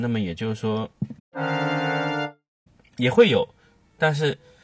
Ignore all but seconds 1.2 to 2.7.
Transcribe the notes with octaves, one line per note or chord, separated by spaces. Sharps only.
D3 D#3 C#4 D4 A#4 C5 F5 F#5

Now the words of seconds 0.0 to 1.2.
那么也就是说